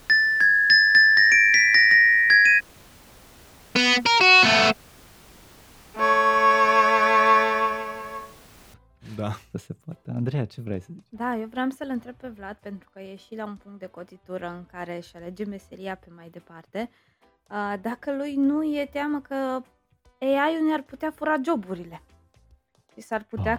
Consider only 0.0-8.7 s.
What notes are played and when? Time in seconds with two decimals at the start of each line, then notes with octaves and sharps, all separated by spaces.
0.10 A6
0.40 G#6
0.70 A6
0.95 A6
1.17 A#6
1.32 D7
1.54 B6
1.74 A#6
1.91 A#6
2.30 G#6
2.45 D#7
3.76 B3
4.06 A#4
4.21 F#4
4.43 A3 B3
5.97 A3 C#5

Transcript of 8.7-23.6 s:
da. să se poată. Andreea, ce vrei să zici? Da, eu vreau să-l întreb pe Vlad, pentru că e și la un punct de cotitură în care își alege meseria pe mai departe, dacă lui nu e teamă că AI-ul ne-ar putea fura joburile. Și s-ar putea oh.